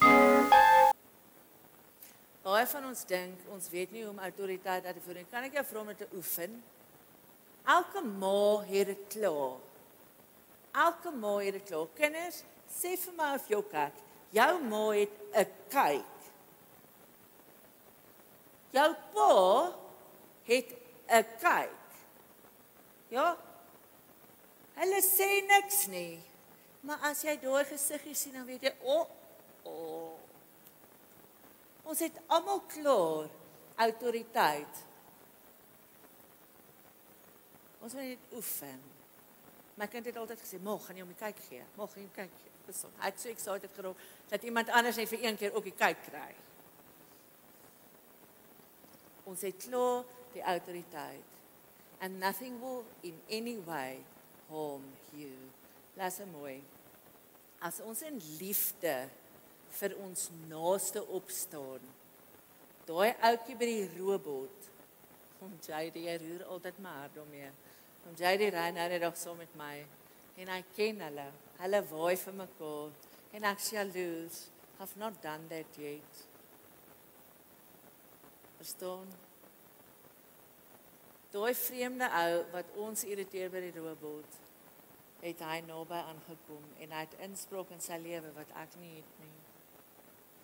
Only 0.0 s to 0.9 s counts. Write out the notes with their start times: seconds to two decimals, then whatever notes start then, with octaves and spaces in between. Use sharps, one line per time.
0.02 G#3 B3 C#4 D#6 C7
0.52 C5 G#5 A5